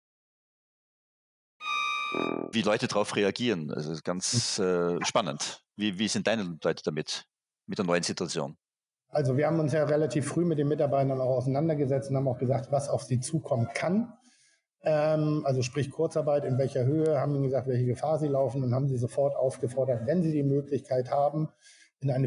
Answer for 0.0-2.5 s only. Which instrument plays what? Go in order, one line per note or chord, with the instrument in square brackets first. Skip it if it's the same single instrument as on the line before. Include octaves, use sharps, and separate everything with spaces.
[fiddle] D6 D#6
[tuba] E1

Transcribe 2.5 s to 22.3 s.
wie Leute darauf reagieren. Also ganz äh, spannend. Wie, wie sind deine Leute damit, mit der neuen Situation? Also wir haben uns ja relativ früh mit den Mitarbeitern auch auseinandergesetzt und haben auch gesagt, was auf sie zukommen kann. Ähm, also sprich Kurzarbeit, in welcher Höhe, haben ihnen gesagt, welche Gefahr sie laufen und haben sie sofort aufgefordert, wenn sie die Möglichkeit haben, in eine